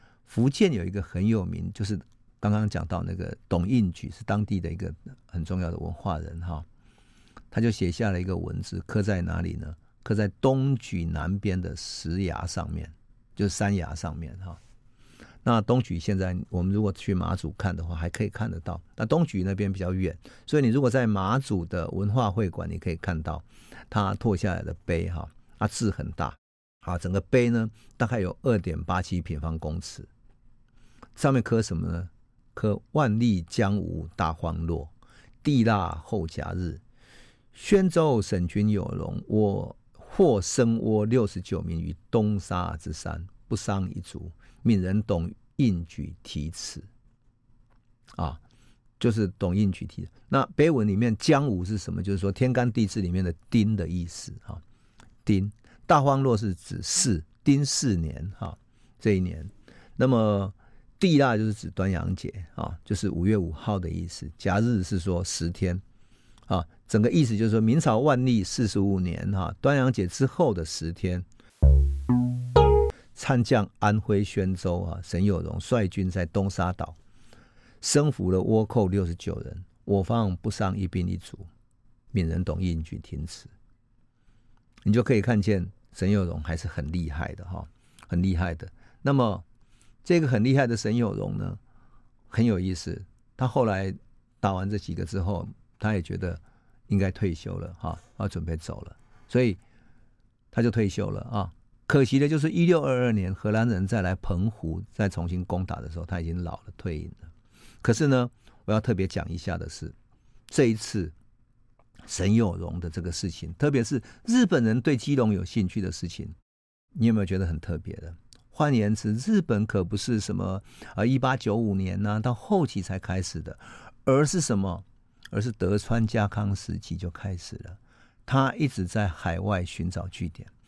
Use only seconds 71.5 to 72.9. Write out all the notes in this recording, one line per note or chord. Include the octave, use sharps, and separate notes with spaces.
C#2
B2
C#2 G#4 A#4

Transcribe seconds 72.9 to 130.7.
参将安徽宣州啊，沈有容率军在东沙岛生俘了倭寇六十九人，我方不伤一兵一卒，闽人董应举听此。你就可以看见沈有容还是很厉害的哈，很厉害的。那么这个很厉害的沈有容呢，很有意思。他后来打完这几个之后，他也觉得。应该退休了哈，要准备走了，所以他就退休了啊。可惜的就是一六二二年荷兰人再来澎湖再重新攻打的时候，他已经老了退隐了。可是呢，我要特别讲一下的是，这一次沈有容的这个事情，特别是日本人对基隆有兴趣的事情，你有没有觉得很特别的？换言之，日本可不是什么啊一八九五年呢、到后期才开始的，而是什么？而是德川家康时期就开始了，他一直在海外寻找据点。